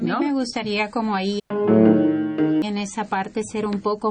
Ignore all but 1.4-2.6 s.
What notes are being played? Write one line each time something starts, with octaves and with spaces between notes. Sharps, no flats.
G#3
A2 F#3
D#3
D#3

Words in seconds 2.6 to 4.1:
en esa parte ser un poco